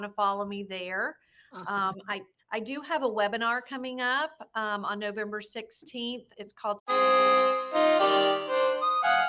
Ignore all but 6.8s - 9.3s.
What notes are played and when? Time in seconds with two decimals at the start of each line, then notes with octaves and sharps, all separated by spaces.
6.89 C4 G#5 D#6
7.74 D#4 F4
8.00 D#3 G4 D5
8.49 D4 C5
8.82 D#6
9.04 F5 F#5 G#5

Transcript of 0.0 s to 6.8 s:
to follow me there. Awesome. Um, I, I do have a webinar coming up um, on November 16th. It's called